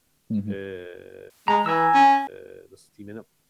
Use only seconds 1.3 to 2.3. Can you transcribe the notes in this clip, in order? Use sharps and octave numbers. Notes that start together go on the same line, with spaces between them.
G#3 A#5
E3 G#5 A#5 E6
C#4